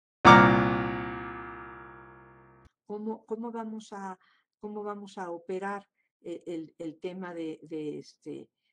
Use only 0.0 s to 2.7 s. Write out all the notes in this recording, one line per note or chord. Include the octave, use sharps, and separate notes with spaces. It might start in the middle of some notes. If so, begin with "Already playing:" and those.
C2 A#2 F#5 A#5 D6 F6